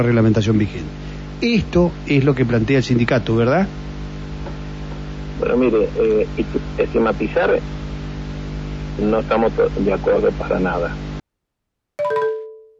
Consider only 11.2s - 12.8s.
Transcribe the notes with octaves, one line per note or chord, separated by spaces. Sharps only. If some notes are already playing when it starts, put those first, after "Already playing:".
D5
B5
A4
B5
A4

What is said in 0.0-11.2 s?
reglamentación vigente. Esto es lo que plantea el sindicato, ¿verdad? Bueno, mire, eh, estigmatizar no estamos de acuerdo para nada.